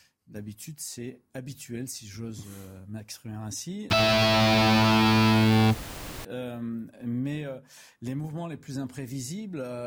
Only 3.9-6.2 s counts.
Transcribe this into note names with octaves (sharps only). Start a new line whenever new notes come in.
A2 E5